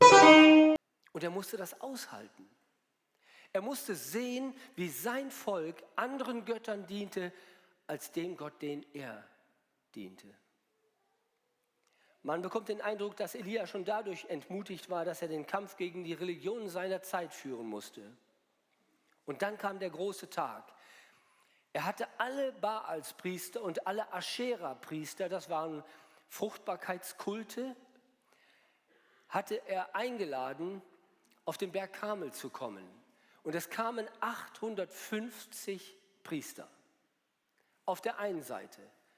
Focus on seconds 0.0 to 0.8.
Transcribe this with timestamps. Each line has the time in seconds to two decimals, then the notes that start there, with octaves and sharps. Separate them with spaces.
0.01 B4
0.12 G4
0.22 D#4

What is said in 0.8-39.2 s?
Und er musste das aushalten. Er musste sehen, wie sein Volk anderen Göttern diente, als dem Gott, den er diente. Man bekommt den Eindruck, dass Elia schon dadurch entmutigt war, dass er den Kampf gegen die Religionen seiner Zeit führen musste. Und dann kam der große Tag. Er hatte alle Baalspriester und alle Aschera-Priester, das waren Fruchtbarkeitskulte, hatte er eingeladen, auf den Berg Karmel zu kommen. Und es kamen 850 Priester. Auf der einen Seite